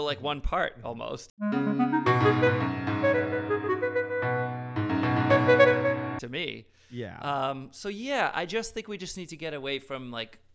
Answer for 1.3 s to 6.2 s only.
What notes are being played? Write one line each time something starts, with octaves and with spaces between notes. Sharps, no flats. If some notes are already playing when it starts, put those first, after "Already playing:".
G#3
C#3 B3
G#3
B3
D#4
B2 F#4
G#2 G#4
B4
G#2
F#2
G#2
C#5
B4
B4
G#4
G#4
F#4
B4
B4
B4
B2
G#2
F#2
B2
G#2
B2 C#5
B4
C#5
B4
C#5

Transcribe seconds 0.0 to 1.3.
like one part almost